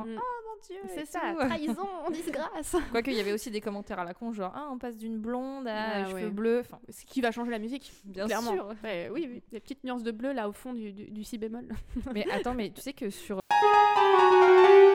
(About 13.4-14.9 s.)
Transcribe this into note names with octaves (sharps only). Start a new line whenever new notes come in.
G#5 A#5
G#4
G#5 A#5
G4 A5 B5
F#4
G#5 A#5
F#4 G#5
F5 G5
F#4
A5
G4 F#5 G#5